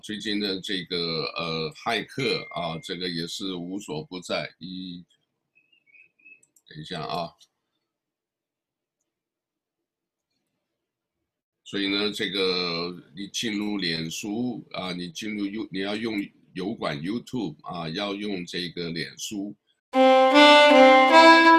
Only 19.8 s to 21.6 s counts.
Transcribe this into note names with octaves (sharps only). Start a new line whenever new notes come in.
C4
D4
C4
E4